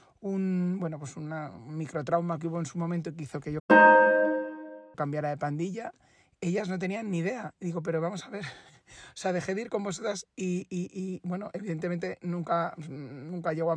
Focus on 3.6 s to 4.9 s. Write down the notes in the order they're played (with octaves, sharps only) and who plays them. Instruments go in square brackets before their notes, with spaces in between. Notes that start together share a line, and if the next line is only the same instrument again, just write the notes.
[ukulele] D#4 C5 D#5 A#5